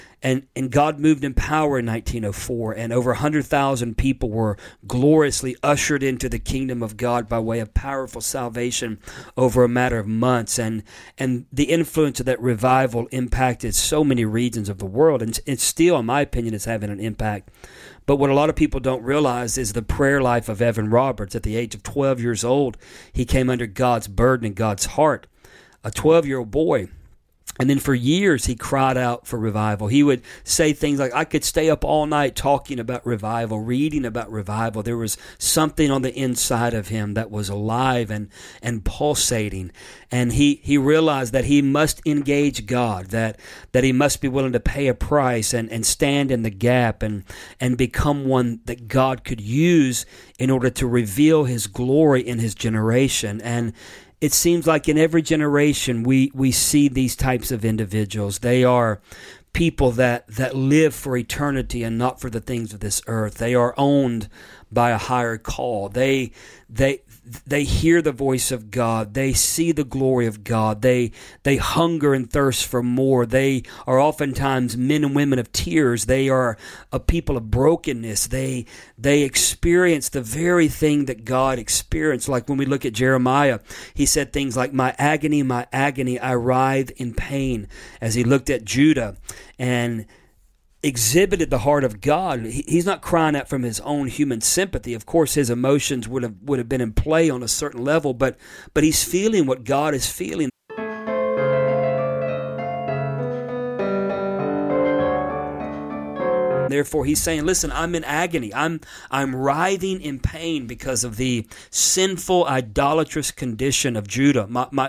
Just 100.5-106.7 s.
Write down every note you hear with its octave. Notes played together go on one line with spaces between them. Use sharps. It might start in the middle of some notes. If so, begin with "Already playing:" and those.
A4
A3 G#4
A3 C5
C#3 C5
E5
A3 F5
E5
A3 D5
E5
A3 D#5
A3 F5
C#3 E5
B3
B3
G3 D#5
G3 D#5
D3 D#5
D3 C5
C5
D2 C#5
D3 D5
A3 D#5
A3 D5
F#3 C5 C#5
C#3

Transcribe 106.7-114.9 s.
Therefore, he's saying, "Listen, I'm in agony. I'm I'm writhing in pain because of the sinful, idolatrous condition of Judah, my, my